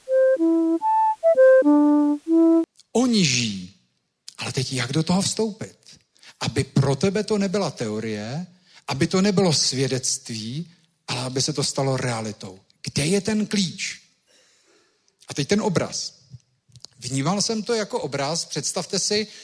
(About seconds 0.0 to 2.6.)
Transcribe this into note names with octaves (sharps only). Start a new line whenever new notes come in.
C5
E4
A5
E5
C5
D4
E4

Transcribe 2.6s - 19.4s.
Oni žijí. Ale teď jak do toho vstoupit? Aby pro tebe to nebyla teorie, aby to nebylo svědectví, ale aby se to stalo realitou. Kde je ten klíč? A teď ten obraz. Vnímal jsem to jako obraz, představte si,